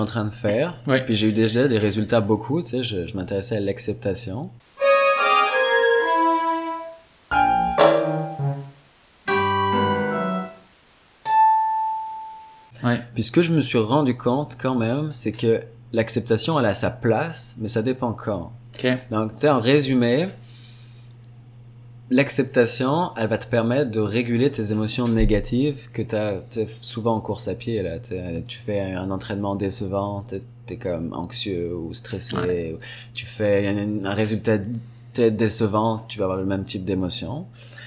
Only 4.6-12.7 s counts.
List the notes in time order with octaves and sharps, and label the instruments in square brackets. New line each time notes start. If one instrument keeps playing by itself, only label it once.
[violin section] C#5 D#5 D#6
G#4 D#5 G5 D6 D#6 F6
A#4 C5 G#6
E4
[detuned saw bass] A#1 [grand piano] G5 G#5 F6
[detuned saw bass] D#3 [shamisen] E3 C#5 D5
[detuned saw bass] C#3
[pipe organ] G2 B5 [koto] G4 [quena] C#6
[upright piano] G#1 [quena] B4
[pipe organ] F#3 E5
[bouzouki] A5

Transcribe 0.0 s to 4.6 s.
en train de faire. Ouais. Puis j'ai eu déjà des résultats beaucoup, tu sais, je, je m'intéressais à l'acceptation.